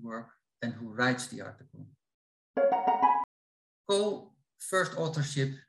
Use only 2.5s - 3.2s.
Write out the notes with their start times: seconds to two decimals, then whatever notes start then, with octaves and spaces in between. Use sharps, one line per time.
2.57 C#5 F5
2.72 F#5 A#5
2.87 F#5 A#5
3.02 G#5 B5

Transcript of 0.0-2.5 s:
work and who writes the article.